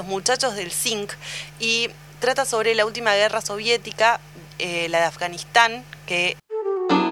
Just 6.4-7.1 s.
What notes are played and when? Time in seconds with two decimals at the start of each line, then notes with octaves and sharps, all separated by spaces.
6.51 A4
6.64 G4
6.77 F#4
6.89 F#3 B3 D4 E4 A4